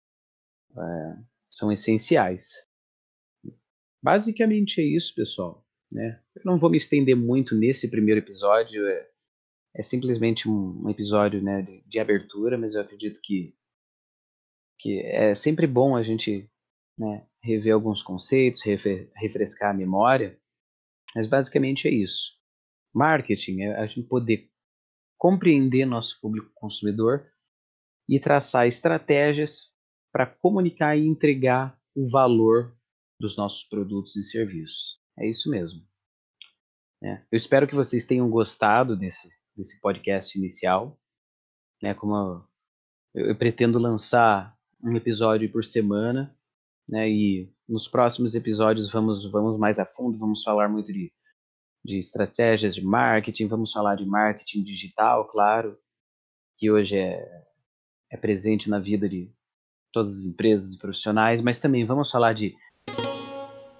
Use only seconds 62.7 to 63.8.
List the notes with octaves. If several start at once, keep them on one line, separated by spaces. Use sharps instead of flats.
G#4
C#4
A#4
C#4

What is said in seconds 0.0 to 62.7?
É, são essenciais. Basicamente é isso, pessoal. Né? Eu não vou me estender muito nesse primeiro episódio, é, é simplesmente um, episódio né, de, de, abertura, mas eu acredito que, que é sempre bom a gente né, rever alguns conceitos, refer, refrescar a memória, mas basicamente é isso. Marketing é a gente poder compreender nosso público consumidor e traçar estratégias para comunicar e entregar o valor dos nossos produtos e serviços. É isso mesmo. É, eu espero que vocês tenham gostado desse, desse podcast inicial. Né, como eu, eu pretendo lançar um episódio por semana, né, e nos próximos episódios vamos, vamos mais a fundo, vamos falar muito de, de estratégias de marketing, vamos falar de marketing digital, claro, que hoje é, é presente na vida de todas as empresas e profissionais, mas também vamos falar de